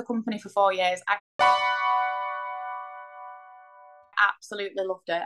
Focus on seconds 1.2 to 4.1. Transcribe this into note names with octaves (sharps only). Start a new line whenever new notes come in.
D5 F#5 B5 C#6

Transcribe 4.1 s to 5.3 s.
absolutely loved it.